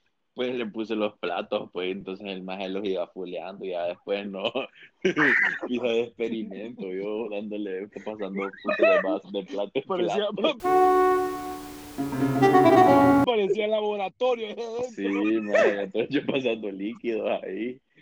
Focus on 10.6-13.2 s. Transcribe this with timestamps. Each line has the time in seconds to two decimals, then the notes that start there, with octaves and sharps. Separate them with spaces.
10.64 D3 F#4
11.98 C#3
12.12 C3
12.20 C#3
12.35 C#3
12.42 D3 G4
12.53 C#3 F#4
12.64 B2 E4
12.71 G4
12.75 A#2 F#4
12.86 F2 C#4